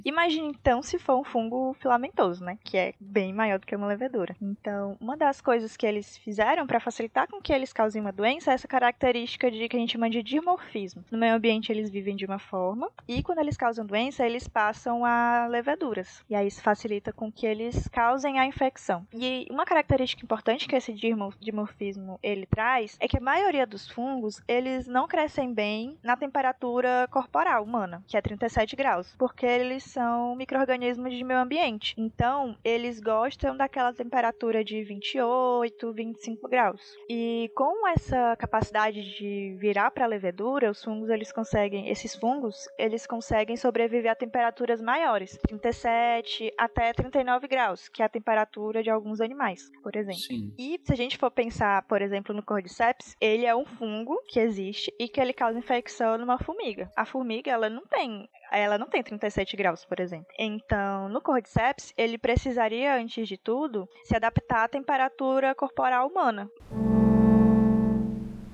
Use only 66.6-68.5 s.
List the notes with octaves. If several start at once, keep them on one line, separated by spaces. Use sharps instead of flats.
C2 A3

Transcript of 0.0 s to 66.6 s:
Imagine então se for um fungo filamentoso, né? Que é bem maior do que uma levedura. Então, uma das coisas que eles fizeram para facilitar com que eles causem uma doença é essa característica de que a gente chama de dimorfismo. No meio ambiente eles vivem de uma forma e quando eles causam doença eles passam a leveduras. E aí isso facilita com que eles causem a infecção. E uma característica importante que esse dimorfismo ele traz é que a maioria dos fungos eles não crescem bem na temperatura corporal humana, que é 37 graus, porque eles são micro-organismos de meio ambiente. Então, eles gostam daquela temperatura de 28, 25 graus. E com essa capacidade de virar para a levedura, os fungos eles conseguem, esses fungos, eles conseguem sobreviver a temperaturas maiores, 37 até 39 graus, que é a temperatura de alguns animais, por exemplo. Sim. E se a gente for pensar, por exemplo, no Cordyceps, ele é um fungo que existe e que ele causa infecção numa formiga. A formiga, ela não tem ela não tem 37 graus, por exemplo. Então, no Cordyceps, ele precisaria, antes de tudo, se adaptar à temperatura corporal humana.